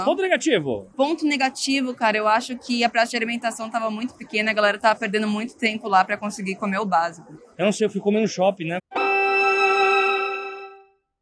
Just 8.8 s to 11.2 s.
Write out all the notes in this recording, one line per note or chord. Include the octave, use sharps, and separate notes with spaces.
G4 E6